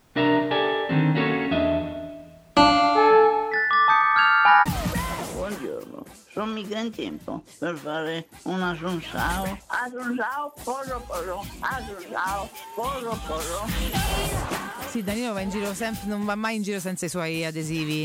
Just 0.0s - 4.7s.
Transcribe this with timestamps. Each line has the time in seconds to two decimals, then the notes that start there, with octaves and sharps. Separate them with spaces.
0.15 C2 D4 A#4 E5 A#5
0.51 G4 A4 D5 G#5
0.89 D3 D#3 F#3 C4
1.15 A#3 C#4 F#4 A4 A#4 C#5
1.51 E2 D4 D#5 E5
2.57 D4 F5
2.96 A4 G#5
3.52 F#6 A6 B6
3.71 D6 A6
3.88 A5 D#6 G6 C#7
4.16 F6 G6 G#6 F7
4.45 G#5 B5 F#6 A#6